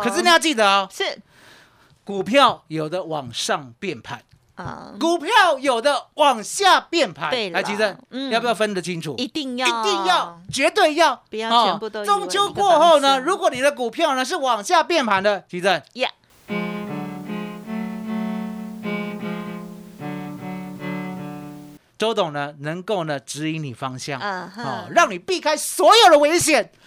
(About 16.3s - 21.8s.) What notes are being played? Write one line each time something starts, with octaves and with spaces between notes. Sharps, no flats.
F3 G#3
D3 F#3
F3 G#3
F#3 A3
F#3 A3
F3 G#3
F3 G#3
D3 F#3
D3 F#3
D3 F#3
D3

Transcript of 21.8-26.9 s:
周董呢能够呢指引你方向，啊，让你避开所有的危险。